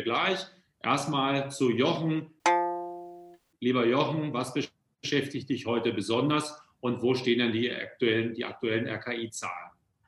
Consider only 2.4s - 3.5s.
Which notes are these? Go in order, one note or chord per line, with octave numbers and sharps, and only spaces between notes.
F3